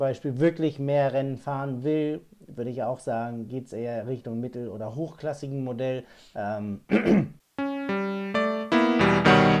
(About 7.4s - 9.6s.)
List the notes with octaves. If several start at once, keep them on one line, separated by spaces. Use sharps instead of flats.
C#4
G3
A3 D5
A#3 B3 E4
E2 B2 E3 G3
C2 B2 D#3 G3 C#5 F#5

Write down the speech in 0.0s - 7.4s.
Beispiel wirklich mehr Rennen fahren will, würde ich auch sagen, geht es eher Richtung mittel- oder hochklassigen Modell. Ähm,